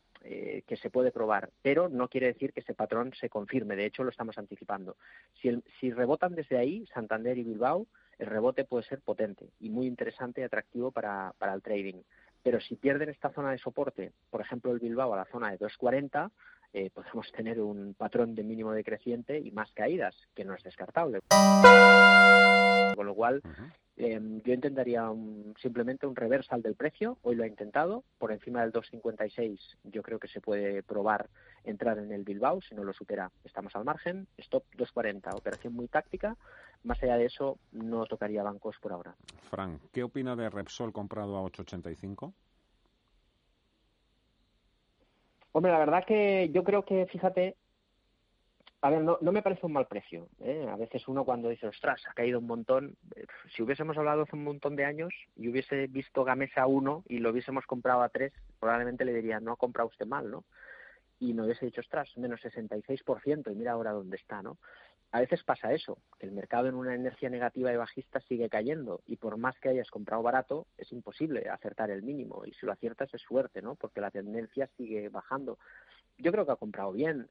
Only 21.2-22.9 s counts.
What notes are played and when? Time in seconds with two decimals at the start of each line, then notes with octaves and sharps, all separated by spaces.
21.31 G3 D#5 B5
21.64 B4 F5 F6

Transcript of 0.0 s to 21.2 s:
eh, que se puede probar, pero no quiere decir que ese patrón se confirme, de hecho lo estamos anticipando. Si, rebotan desde ahí, Santander y Bilbao, el rebote puede ser potente y muy interesante y atractivo para, para el trading. Pero si pierden esta zona de soporte, por ejemplo el Bilbao a la zona de 240, eh, podemos tener un patrón de mínimo decreciente y más caídas, que no es descartable.